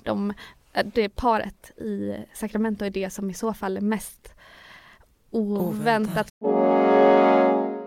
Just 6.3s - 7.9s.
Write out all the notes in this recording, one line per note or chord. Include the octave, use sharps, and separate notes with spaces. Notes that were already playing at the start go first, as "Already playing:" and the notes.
F#3 G#3 A#3 C#4 G#4